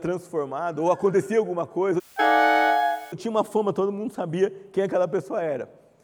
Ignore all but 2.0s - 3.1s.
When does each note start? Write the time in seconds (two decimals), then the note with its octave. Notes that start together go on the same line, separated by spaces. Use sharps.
2.19 D#4 A4 D5 F5 F#5 G#5